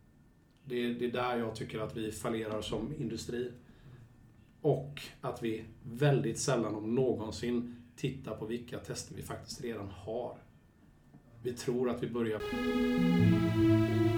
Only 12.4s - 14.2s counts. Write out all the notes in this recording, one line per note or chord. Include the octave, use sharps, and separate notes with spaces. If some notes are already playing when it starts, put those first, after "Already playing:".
Already playing: G#4
B3
B3
F3
A2 E4
A2
A2
F4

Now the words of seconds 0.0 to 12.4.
Det är, det är där jag tycker att vi fallerar som industri. Och att vi väldigt sällan, om någonsin, tittar på vilka tester vi faktiskt redan har. Vi tror att vi börjar